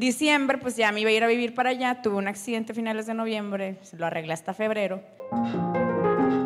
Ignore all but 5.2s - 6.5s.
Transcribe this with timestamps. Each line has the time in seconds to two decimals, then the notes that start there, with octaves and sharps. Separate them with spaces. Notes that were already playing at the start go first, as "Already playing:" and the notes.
Already playing: C5
5.32 A#2
5.54 F3
5.74 A#2 C5
5.89 A#4
5.97 F3
6.04 G#4
6.18 C3 G#4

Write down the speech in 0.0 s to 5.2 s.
diciembre, pues ya me iba a ir a vivir para allá. Tuve un accidente a finales de noviembre, se lo arreglé hasta febrero.